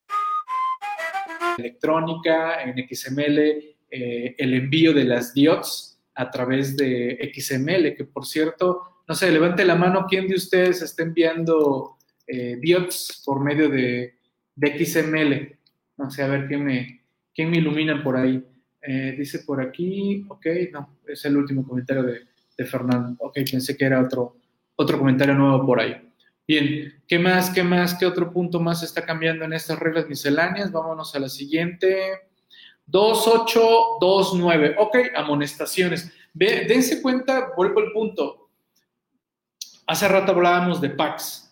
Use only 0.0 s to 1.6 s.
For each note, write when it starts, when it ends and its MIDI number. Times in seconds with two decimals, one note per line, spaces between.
0.10 0.39 87
0.47 0.72 84
0.81 0.96 80
0.97 1.09 76
1.13 1.25 79
1.27 1.37 64
1.39 1.50 65